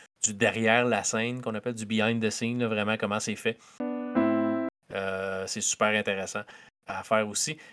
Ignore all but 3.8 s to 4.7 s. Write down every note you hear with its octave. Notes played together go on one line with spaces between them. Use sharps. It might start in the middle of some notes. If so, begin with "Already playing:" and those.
Already playing: B3 D4
A2 C4 E4